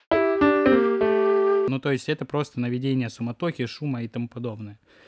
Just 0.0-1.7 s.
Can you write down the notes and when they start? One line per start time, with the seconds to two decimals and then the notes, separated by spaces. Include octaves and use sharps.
0.11 E4 A4
0.17 G4
0.41 D4
0.66 C4
0.72 A#3
1.01 A3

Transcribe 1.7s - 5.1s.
Ну, то есть это просто наведение суматохи, шума и тому подобное.